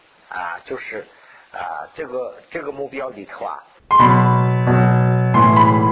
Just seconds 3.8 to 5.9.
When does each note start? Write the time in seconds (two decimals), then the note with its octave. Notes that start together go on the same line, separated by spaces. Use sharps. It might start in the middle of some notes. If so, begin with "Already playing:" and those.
3.91 C6
3.99 B2 F#3 B5
4.66 B2 F#3
5.34 A2 E3 C6
5.56 B5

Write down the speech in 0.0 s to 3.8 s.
啊，就是啊，这个这个目标里头啊，